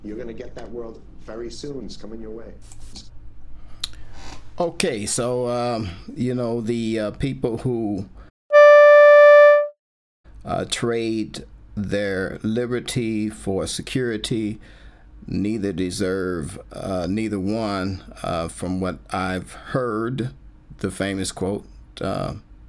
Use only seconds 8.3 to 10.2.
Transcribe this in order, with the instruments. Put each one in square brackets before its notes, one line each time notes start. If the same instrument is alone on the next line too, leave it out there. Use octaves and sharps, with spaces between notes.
[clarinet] D5